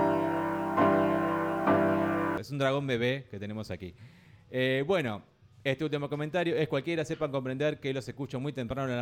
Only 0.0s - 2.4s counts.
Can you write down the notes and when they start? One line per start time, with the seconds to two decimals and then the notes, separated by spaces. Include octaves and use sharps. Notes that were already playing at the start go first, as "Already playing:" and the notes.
Already playing: G1 G2 E3 G3 A#5
0.77 G1 G2 E3 G3 C6
1.67 G1 G2 E3 G3 D6